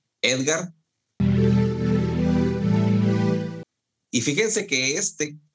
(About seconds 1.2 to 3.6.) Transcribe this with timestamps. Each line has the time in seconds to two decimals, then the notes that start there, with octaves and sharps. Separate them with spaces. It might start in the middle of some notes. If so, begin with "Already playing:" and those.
Already playing: E2 B2 G3
1.34 A4
1.75 E2 B2 G3 A4
2.16 G4 B4
2.57 A2 E3 G3 A4
2.99 G4 B4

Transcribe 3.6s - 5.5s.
Y fíjense que este,